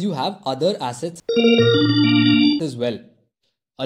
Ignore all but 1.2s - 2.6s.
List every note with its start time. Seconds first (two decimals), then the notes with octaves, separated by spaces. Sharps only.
1.29 A#4
1.36 A#3
1.44 A#4
1.58 A#2 A#4
1.74 D4
1.81 A#2
1.89 D4
2.04 A#3
2.26 A#3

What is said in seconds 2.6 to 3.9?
as well. A